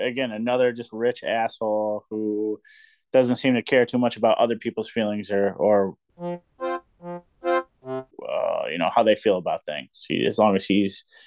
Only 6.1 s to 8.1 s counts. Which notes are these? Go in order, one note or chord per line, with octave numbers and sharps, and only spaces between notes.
F3
C4 F4 C5
F3
C4 F4 C5
C3